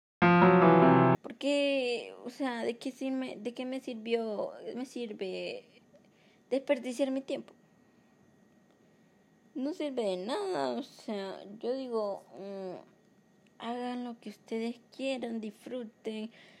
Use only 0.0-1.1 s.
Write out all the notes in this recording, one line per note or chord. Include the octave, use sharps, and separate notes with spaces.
F3
F#3
E3
C3